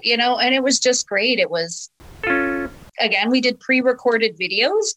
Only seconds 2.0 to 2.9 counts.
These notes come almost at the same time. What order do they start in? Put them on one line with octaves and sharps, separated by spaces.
A4 F4 C#4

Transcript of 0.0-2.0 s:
you know, and it was just great. It was,